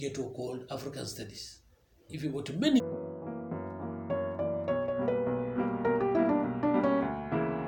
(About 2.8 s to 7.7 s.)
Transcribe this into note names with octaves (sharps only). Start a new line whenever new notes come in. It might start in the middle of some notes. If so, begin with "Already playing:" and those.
Already playing: F#2 E3 A#3 B4
F#2
E3 A#3
F#2
E3 A#3
F#2 C#5
E3 A#3 D5
B1 C#5
C#5
B2 G3 A#3
B4
B1
B2 G3 A#3
B1 A#4
G4
B2 G3 A#3 E4
D4
B1
D4
B2 G3 A#3
C#4
D2
C#3 E3 A#3 E4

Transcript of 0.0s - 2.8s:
ghetto called African Studies. If you go to many